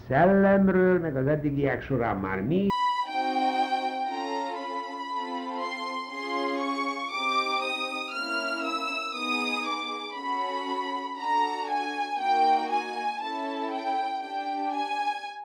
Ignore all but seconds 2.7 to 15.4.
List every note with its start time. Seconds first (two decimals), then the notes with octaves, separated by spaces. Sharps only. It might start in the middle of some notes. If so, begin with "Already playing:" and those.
Already playing: B5
3.07 C4 D#4 F#4 G5
4.08 C#4 F4 A4 A#5
4.59 B5
5.10 C4 F4 A4
5.61 C6
6.11 C#4 F4 G#4 C6
6.61 C#6
7.12 C4 D#4 G4 D6
7.63 D#6
8.13 A#3 C#4 E4 F6
8.64 E6
9.15 B3 D#4 G#4 D#6
9.66 D6
10.17 C#4 F#4 A4 B5
11.18 D4 F#4 A4 A#5
11.69 G#5
12.19 A#3 D#4 F#4 G5
12.70 G#5
13.20 C#4 E4 A4 A5
13.71 G5
14.22 D4 G4 G5
14.73 G#5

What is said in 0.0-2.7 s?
szellemről, meg az eddigiek során már mi